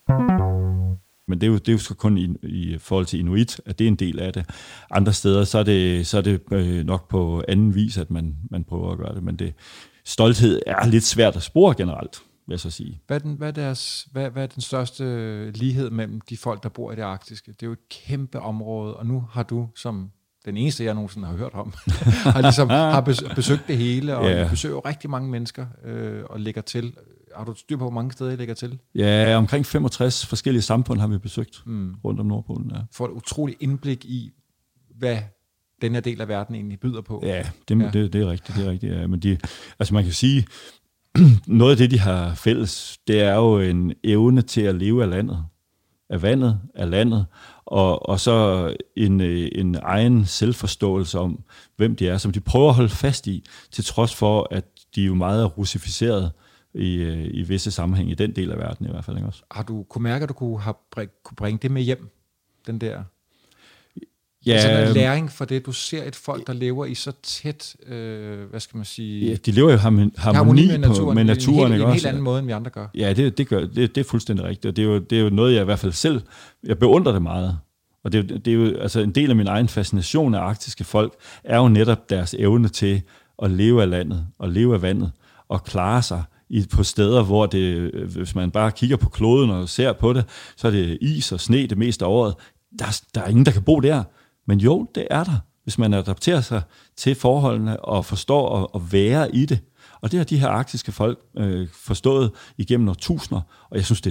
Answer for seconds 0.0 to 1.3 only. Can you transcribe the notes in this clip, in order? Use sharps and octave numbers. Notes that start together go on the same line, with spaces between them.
C3
B3
F#3
F#2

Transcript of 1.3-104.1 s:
men det er jo, det er jo så kun i, i forhold til Inuit, at det er en del af det. Andre steder, så er det, så er det øh, nok på anden vis, at man, man prøver at gøre det, men det, stolthed er lidt svært at spore generelt, vil jeg så sige. Hvad er, den, hvad, er deres, hvad, hvad er den største lighed mellem de folk, der bor i det arktiske? Det er jo et kæmpe område, og nu har du, som den eneste, jeg nogensinde har hørt om, har, ligesom, har bes- besøgt det hele, og yeah. besøger rigtig mange mennesker øh, og lægger til. Har du styr på, hvor mange steder I lægger til? Ja, omkring 65 forskellige samfund har vi besøgt mm. rundt om Nordpolen. Ja. Får et utroligt indblik i, hvad den her del af verden egentlig byder på. Ja, det, ja. det, det er rigtigt. Det er rigtigt ja. Men de, altså man kan sige, noget af det, de har fælles, det er jo en evne til at leve af landet. Af vandet, af landet, og, og så en, øh, en egen selvforståelse om, hvem de er, som de prøver at holde fast i, til trods for, at de er jo meget er russificeret i, øh, i visse sammenhæng, i den del af verden i hvert fald. Ikke også? Har du kunne mærke, at du kunne, have, kunne bringe det med hjem? Den der Ja, ja, sådan en læring for det. Du ser et folk, der lever i så tæt, øh, hvad skal man sige, ja, de lever jo i harmoni, harmoni med naturen, med naturen en, helt, ikke en helt anden måde, end vi andre gør. Ja, det, det, gør, det, det er fuldstændig rigtigt, og det er, jo, det er jo noget, jeg i hvert fald selv, jeg beundrer det meget. Og det, er jo- det er jo altså en del af min egen fascination af arktiske folk, er jo netop deres evne til at leve af landet, og leve af vandet, og klare sig i, på steder, hvor det, hvis man bare kigger på kloden og ser på det, så er det is og sne det meste af året. Der, er- der er ingen, der kan bo der. Men jo, det er der, hvis man adapterer sig til forholdene og forstår at, at være i det. Og det har de her arktiske folk øh, forstået igennem årtusinder, og jeg synes, det